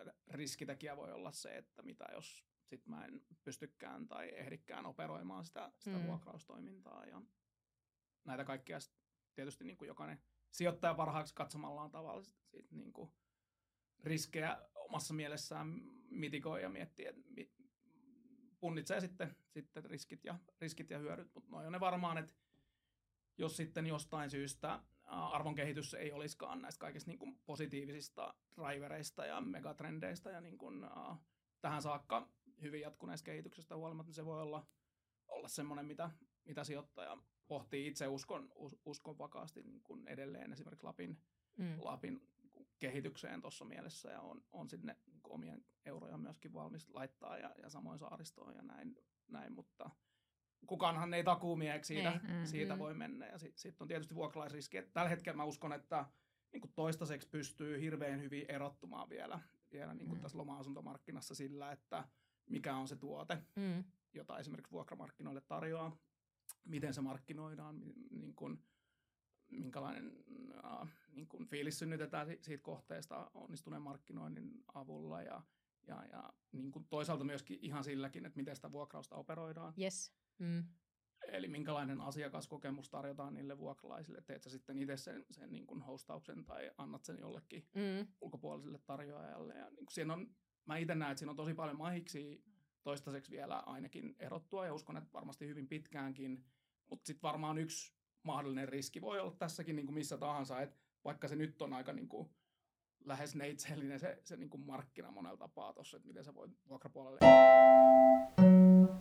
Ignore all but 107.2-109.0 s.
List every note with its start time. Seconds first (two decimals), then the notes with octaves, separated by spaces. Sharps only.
107.21 C4 E5 A#5
108.38 F#3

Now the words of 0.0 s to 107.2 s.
riskitekijä voi olla se, että mitä jos sit mä en pystykään tai ehdikään operoimaan sitä, sitä mm. vuokraustoimintaa. Ja näitä kaikkia tietysti niin kuin jokainen sijoittaja parhaaksi katsomallaan tavalla siitä niin kuin riskejä omassa mielessään mitigoi ja miettii, että punnitsee sitten, sitten riskit, ja, riskit ja hyödyt. Mutta noin on ne varmaan, että jos sitten jostain syystä arvon kehitys ei olisikaan näistä kaikista niin kuin positiivisista drivereista ja megatrendeistä ja niin kuin, uh, tähän saakka hyvin jatkuneesta kehityksestä huolimatta, niin se voi olla, olla semmoinen, mitä, mitä sijoittaja pohtii itse uskon, us, uskon vakaasti niin kuin edelleen esimerkiksi Lapin, mm. Lapin kehitykseen tuossa mielessä ja on, on sinne niin omien euroja myöskin valmis laittaa ja, ja samoin saaristoon ja näin, näin mutta kukaanhan ei takuumieheksi siitä, ei. Mm, siitä mm. voi mennä ja sitten sit on tietysti vuokralaisriski. Tällä hetkellä mä uskon, että niin kuin toistaiseksi pystyy hirveän hyvin erottumaan vielä, vielä niin kuin mm. tässä loma-asuntomarkkinassa sillä, että mikä on se tuote, mm. jota esimerkiksi vuokramarkkinoille tarjoaa miten se markkinoidaan, niin kuin, minkälainen äh, niin kuin fiilis synnytetään siitä kohteesta onnistuneen markkinoinnin avulla ja, ja, ja niin kuin toisaalta myöskin ihan silläkin, että miten sitä vuokrausta operoidaan. Yes. Mm. Eli minkälainen asiakaskokemus tarjotaan niille vuokralaisille. Teet sä sitten itse sen, sen niin kuin hostauksen tai annat sen jollekin mm. ulkopuoliselle tarjoajalle. Ja niin kuin siinä on, mä itse näen, että siinä on tosi paljon mahiksi toistaiseksi vielä ainakin erottua ja uskon, että varmasti hyvin pitkäänkin. Mutta sitten varmaan yksi mahdollinen riski voi olla tässäkin niin kuin missä tahansa, että vaikka se nyt on aika niin kuin lähes neitsellinen se, se niin kuin markkina monella tapaa tuossa, että miten se voi vuokrapuolelle